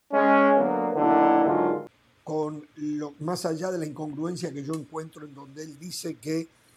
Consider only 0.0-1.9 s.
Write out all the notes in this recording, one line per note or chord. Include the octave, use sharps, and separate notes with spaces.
G#3 C#4
D3 F#3 A#3 B3
B1 D3 D#3 A#3 E4
G#2 D3 D#3 F#3 G#3 F4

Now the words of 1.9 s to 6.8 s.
con lo más allá de la incongruencia que yo encuentro en donde él dice que